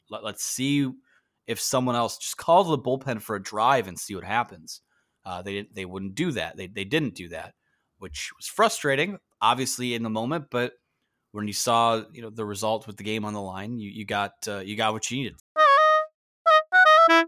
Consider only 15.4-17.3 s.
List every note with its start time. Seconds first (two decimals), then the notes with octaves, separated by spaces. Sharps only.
15.57 D#5
15.67 C#5
15.77 D#5
16.47 E5
16.51 D#5
16.74 F#5
16.85 D#5
16.98 E5
17.09 E4